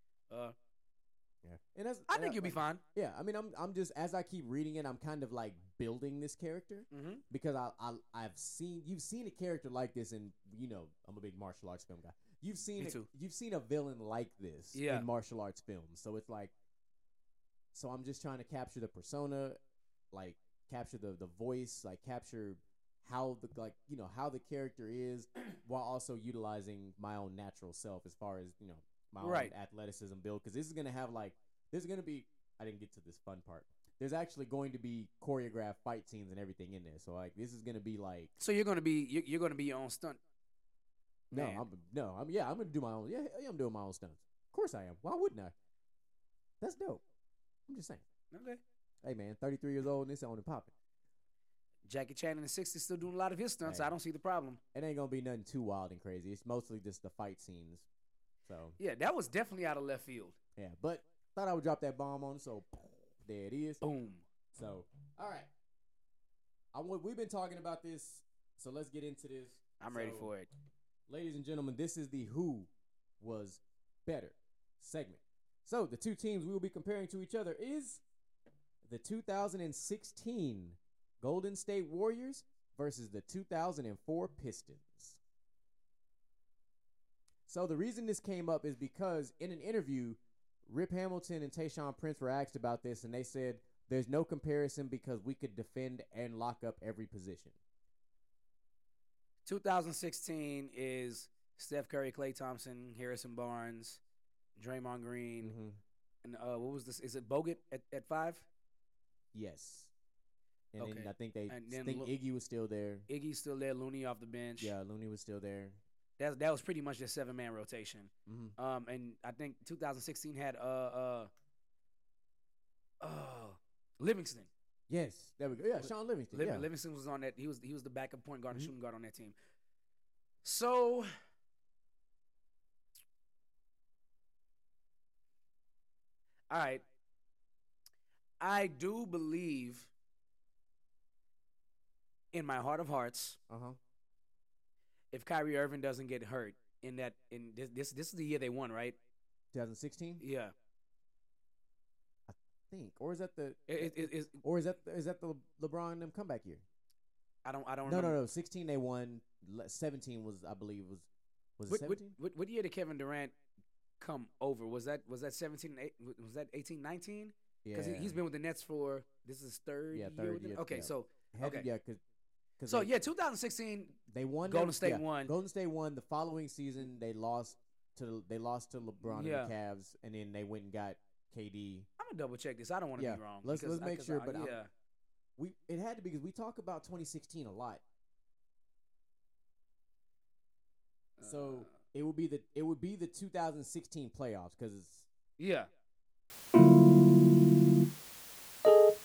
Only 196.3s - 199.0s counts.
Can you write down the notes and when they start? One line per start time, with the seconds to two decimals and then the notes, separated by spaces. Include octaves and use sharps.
196.54 D3 F#3 G3 A#3 E4 F4
198.65 G#4 A4 D#5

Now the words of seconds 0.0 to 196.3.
Uh, Yeah. And that's I and think you'll be like, fine. Yeah, I mean I'm I'm just as I keep reading it, I'm kind of like building this character. Mm-hmm. because I, I I've seen you've seen a character like this and you know I'm a big martial arts film guy. You've seen Me a, too. you've seen a villain like this Yeah. in martial arts films. So it's like so I'm just trying to capture the persona, like capture the the voice, like capture how the like you know how the character is while also utilizing my own natural self as far as, you know, my Right. athleticism build cuz this is going to have like there's going to be I didn't get to this fun part. There's actually going to be choreographed fight scenes and everything in there. So like this is going to be like So you're gonna be you're, you're gonna be your own stunt. no, Man. I'm no, I'm yeah, I'm gonna do my own. Yeah, yeah, I'm doing my own stunts. Of course I am. Why wouldn't I? That's dope. I'm just saying. Okay. Hey man, 33 years old and this on and popping. Jackie Chan in the '60s still doing a lot of his stunts. Hey. I don't see the problem. It ain't gonna be nothing too wild and crazy. It's mostly just the fight scenes. So Yeah, that was definitely out of left field. yeah, but thought I would drop that bomb on. So there it is. Boom. So all right, I w- we've been talking about this. So let's get into this. I'm ready for it. Ladies and gentlemen, this is the Who was better segment. So the two teams we will be comparing to each other is the 2016 Golden State Warriors versus the 2004 Pistons. So the reason this came up is because in an interview, Rip Hamilton and Tayshaun Prince were asked about this, and they said there's no comparison because we could defend and lock up every position. 2016 is Steph Curry, Klay Thompson, Harrison Barnes, Draymond Green, Mhm. and uh, what was this? Is it Bogut at, at five? Yes. And then Okay. I think they And think Lu- Iggy was still there. Iggy's still there. Looney off the bench. Yeah, Looney was still there. That that was pretty much the seven man rotation. hmm Um, and I think 2016 had uh uh uh Livingston. Yes, there we go. Yeah, Shaun Livingston. Liv- yeah. Livingston was on that. He was he was the backup point guard and Mhm. shooting guard on that team. So all right. I do believe in my heart of hearts, Uh huh. If Kyrie Irving doesn't get hurt in that in this this this is the year they won, right? 2016, Yeah. I think, or is that the, It, it, it, or is that is that the LeBron them comeback year? I don't I don't No, remember. no, no. 16 they won. 17 was, I believe, was was it What, what, 17? what, what year did Kevin Durant come over? Was that was that 17 eight, was that 18 19? Because Yeah, he, has been with the Nets for this is his third Yeah, year. third year, Okay, yeah. so okay. yeah, because so yeah, 2016. they won. Golden State yeah, won. Golden State won. The following season, they lost to they lost to LeBron Yeah. and the Cavs, and then they went and got KD. I'm gonna double check this. I don't want to Yeah, be wrong. let's- because let's make sure, I- but I'm- yeah, We it had to be because we talk about 2016 a lot. So Uh, it would be the it would be the 2016 playoffs because it's. yeah,